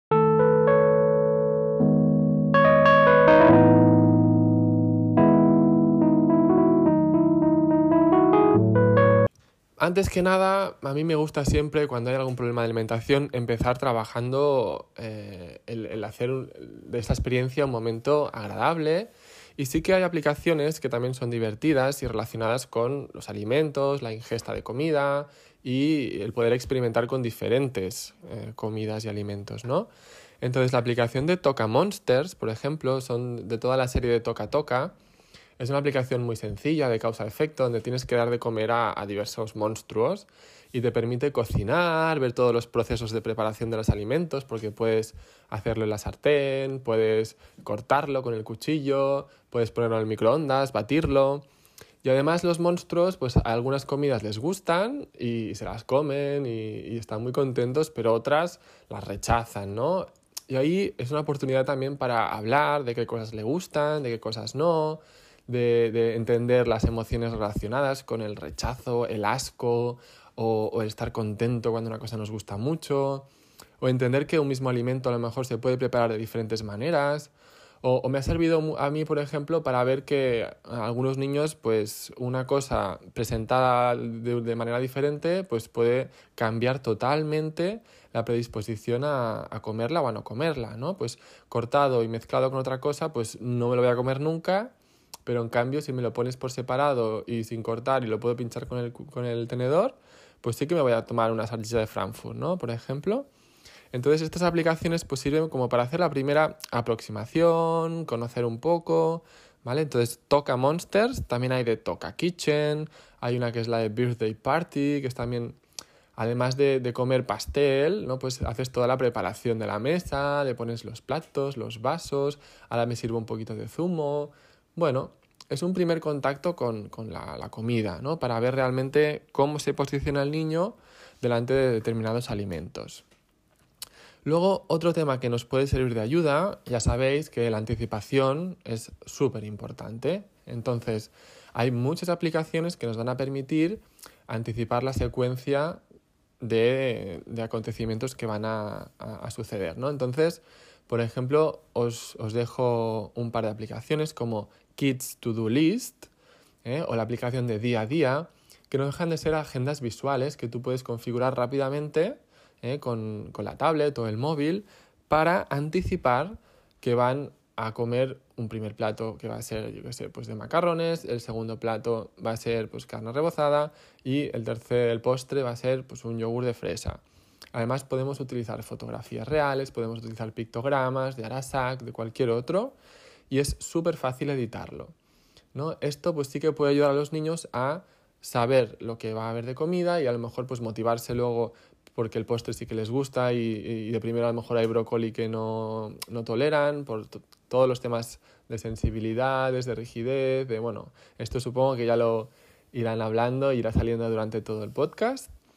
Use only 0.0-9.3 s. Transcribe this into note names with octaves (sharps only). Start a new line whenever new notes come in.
D#3 A3 A4
B4
C#5
D#3 G#3 B3
C#5
D#5
C#5
B4
D#4
E4
A2 E3 B3 D#4
D#3 G#3 B3 E4
D#4
E4
F#4
E4
D#3 F#3 A3 D#4
E4
D#4
D#4
E4
F#4
G#4
A2 F#3 A3
B4
C#5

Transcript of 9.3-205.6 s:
antes que nada, a mí me gusta siempre, cuando hay algún problema de alimentación, empezar trabajando eh, el, hacer de esta experiencia un momento agradable. Y sí que hay aplicaciones que también son divertidas y relacionadas con los alimentos, la ingesta de comida y el poder experimentar con diferentes eh, comidas y alimentos, ¿no? Entonces la aplicación de Toca Monsters, por ejemplo, son de toda la serie de Toca Toca. Es una aplicación muy sencilla de causa-efecto donde tienes que dar de comer a, diversos monstruos y te permite cocinar, ver todos los procesos de preparación de los alimentos porque puedes hacerlo en la sartén, puedes cortarlo con el cuchillo, puedes ponerlo en el microondas, batirlo. Y además los monstruos, pues a algunas comidas les gustan y se las comen y, están muy contentos, pero otras las rechazan, ¿no? Y ahí es una oportunidad también para hablar de qué cosas le gustan, de qué cosas no, de, entender las emociones relacionadas con el rechazo, el asco o, o, el estar contento cuando una cosa nos gusta mucho, o entender que un mismo alimento a lo mejor se puede preparar de diferentes maneras, o, me ha servido a mí, por ejemplo, para ver que algunos niños, pues una cosa presentada de, manera diferente, pues puede cambiar totalmente la predisposición a, comerla o a no comerla, ¿no? Pues cortado y mezclado con otra cosa, pues no me lo voy a comer nunca, pero en cambio si me lo pones por separado y sin cortar y lo puedo pinchar con el, con el tenedor, pues sí que me voy a tomar una salchicha de Frankfurt, ¿no? Por ejemplo. Entonces estas aplicaciones pues sirven como para hacer la primera aproximación, conocer un poco, ¿vale? Entonces Toca Monsters, también hay de Toca Kitchen, hay una que es la de Birthday Party, que es también, además de, comer pastel, ¿no? Pues haces toda la preparación de la mesa, le pones los platos, los vasos, ahora me sirvo un poquito de zumo, bueno... Es un primer contacto con, la, la comida, ¿no? Para ver realmente cómo se posiciona el niño delante de determinados alimentos. Luego, otro tema que nos puede servir de ayuda, ya sabéis que la anticipación es súper importante. Entonces, hay muchas aplicaciones que nos van a permitir anticipar la secuencia de, acontecimientos que van a, suceder. ¿no? Entonces, por ejemplo, os, dejo un par de aplicaciones como Kids To Do List ¿eh? o la aplicación de día a día, que no dejan de ser agendas visuales que tú puedes configurar rápidamente ¿eh? con, la tablet o el móvil para anticipar que van a comer un primer plato que va a ser, yo qué sé, pues de macarrones, el segundo plato va a ser pues carne rebozada y el tercer, el postre va a ser pues un yogur de fresa. Además podemos utilizar fotografías reales, podemos utilizar pictogramas de Arasac, de cualquier otro y es súper fácil editarlo. ¿no? Esto pues sí que puede ayudar a los niños a saber lo que va a haber de comida y a lo mejor pues motivarse luego porque el postre sí que les gusta y, de primero a lo mejor hay brócoli que no, toleran por todos los temas de sensibilidades, de rigidez, de bueno, esto supongo que ya lo irán hablando, irá saliendo durante todo el podcast,